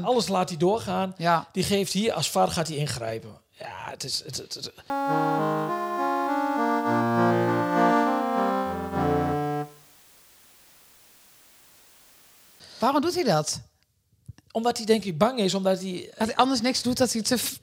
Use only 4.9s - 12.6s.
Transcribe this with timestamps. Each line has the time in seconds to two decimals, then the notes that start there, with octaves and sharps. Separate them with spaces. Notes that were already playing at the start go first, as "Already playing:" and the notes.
Already playing: C#4
5.09 D#3
5.38 G#3
5.68 F4
5.98 C#4
6.27 D4
6.57 A#3
6.87 A#2
7.17 F3
7.47 D4
7.76 A#3
8.06 C4
8.36 G3
8.65 F2
8.95 D3